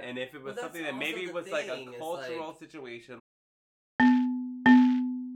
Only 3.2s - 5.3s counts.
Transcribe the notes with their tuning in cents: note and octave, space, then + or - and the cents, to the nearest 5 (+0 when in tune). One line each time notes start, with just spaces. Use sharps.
B3 +30
B3 +35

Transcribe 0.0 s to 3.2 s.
and if it was Well, something that maybe the was like a cultural like- situation